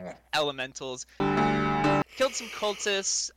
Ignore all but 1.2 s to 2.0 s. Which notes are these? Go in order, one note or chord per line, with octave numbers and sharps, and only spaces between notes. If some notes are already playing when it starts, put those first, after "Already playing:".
Already playing: D2 D3 G3
D2
D3 G3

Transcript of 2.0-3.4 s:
Killed some cultists.